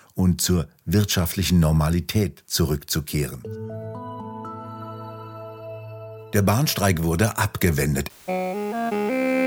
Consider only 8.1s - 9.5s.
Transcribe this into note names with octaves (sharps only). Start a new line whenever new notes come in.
F#3
G#3
A#3
G#3
C4